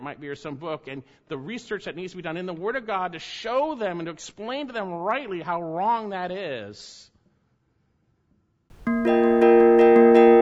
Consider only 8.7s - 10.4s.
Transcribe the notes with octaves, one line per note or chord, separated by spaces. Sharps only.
A#3
F4 A#4 D#5 G5
A#3
F4 A#4 D#5 G5
A#3
F4 A#4 D#5 G5
A#3
F4 A#4 D#5 G5